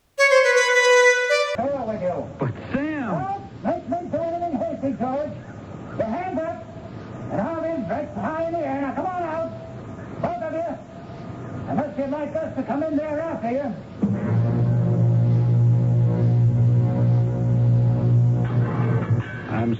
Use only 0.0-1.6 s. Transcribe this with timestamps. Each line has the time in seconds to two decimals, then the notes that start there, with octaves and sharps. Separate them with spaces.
0.18 C#5
0.31 C5
0.44 B4
0.55 B4
0.74 B4
1.29 D5